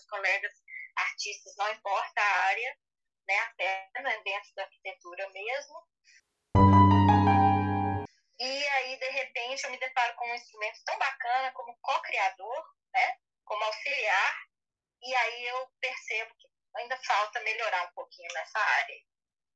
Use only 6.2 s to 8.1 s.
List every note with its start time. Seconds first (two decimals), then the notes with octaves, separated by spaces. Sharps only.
6.55 G2 B5
6.73 B5
6.91 A#5
7.08 G#5
7.27 G5